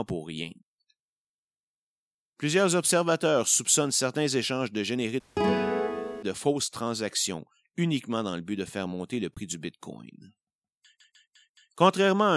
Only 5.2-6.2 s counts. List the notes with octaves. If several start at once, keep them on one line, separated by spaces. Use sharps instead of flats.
A3 B3 E4 G#4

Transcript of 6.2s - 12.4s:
de fausses transactions uniquement dans le but de faire monter le prix du Bitcoin. Contrairement à